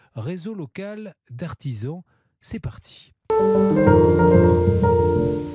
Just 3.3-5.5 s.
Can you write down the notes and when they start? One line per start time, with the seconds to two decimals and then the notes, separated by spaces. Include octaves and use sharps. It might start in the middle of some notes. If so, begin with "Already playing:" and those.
Already playing: A4
3.39 G3
3.55 G3
3.71 D#3
3.76 C5
3.86 F2 A#4
4.03 D3
4.19 F3 A#4
4.31 F2 C5
4.43 A#4
4.50 F2
4.67 F2
4.82 F2 A#4
4.99 D3
5.15 F1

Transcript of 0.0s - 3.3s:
réseau local d'artisans. C'est parti.